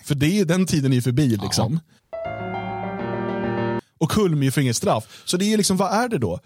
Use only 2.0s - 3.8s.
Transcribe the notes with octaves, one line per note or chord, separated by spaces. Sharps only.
E5
A1 F5
F#3
F#3 G5
F#3
G3
A#2
G3
G3
A#2
A#2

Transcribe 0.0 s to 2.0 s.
för det är, den tiden är ju förbi. Liksom.